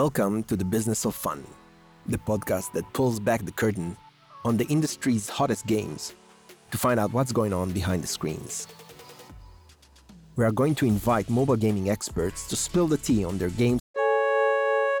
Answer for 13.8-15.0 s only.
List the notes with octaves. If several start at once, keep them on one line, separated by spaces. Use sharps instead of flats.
A4 C#5 G#5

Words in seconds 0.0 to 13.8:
Welcome to the Business of Fun, the podcast that pulls back the curtain on the industry's hottest games to find out what's going on behind the screens. We are going to invite mobile gaming experts to spill the tea on their game